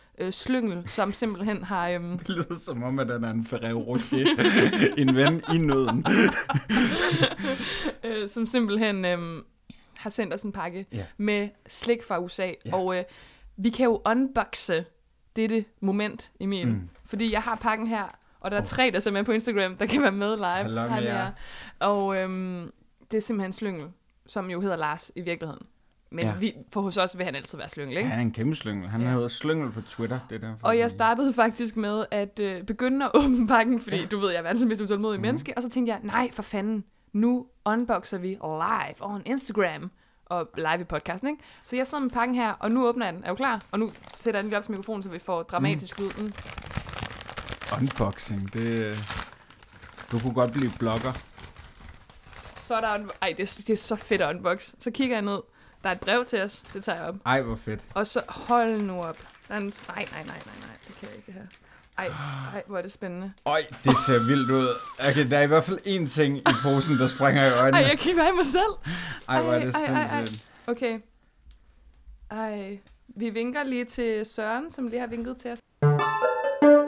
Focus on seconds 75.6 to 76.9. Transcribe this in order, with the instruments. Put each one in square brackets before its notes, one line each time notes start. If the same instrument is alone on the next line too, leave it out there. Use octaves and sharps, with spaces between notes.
[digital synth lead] D3
[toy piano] G#4 C6 E6 [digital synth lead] A5
[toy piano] B4 C5 D#5
C#5
[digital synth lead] D4 [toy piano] G#4 D5